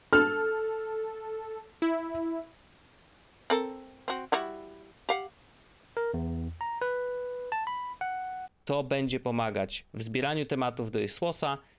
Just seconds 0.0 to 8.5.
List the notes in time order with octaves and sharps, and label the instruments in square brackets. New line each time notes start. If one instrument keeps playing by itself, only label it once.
[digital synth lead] A4 [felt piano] F6
[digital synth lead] E4
[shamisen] C4 A4 A#4
C4 F#4
G3 E4 F#4
G4 F5 F#5
[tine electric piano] A#4
E2
A#5
B4
A5
B5
F#5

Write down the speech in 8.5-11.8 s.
to będzie pomagać w zbieraniu tematów do Isłosa